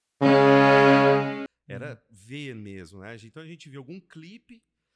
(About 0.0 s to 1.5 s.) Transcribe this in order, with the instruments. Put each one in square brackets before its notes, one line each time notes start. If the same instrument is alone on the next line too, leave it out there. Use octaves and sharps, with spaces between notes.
[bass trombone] C#3 [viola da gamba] G#3 C#4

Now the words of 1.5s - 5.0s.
era ver mesmo, né? Então a gente via algum clipe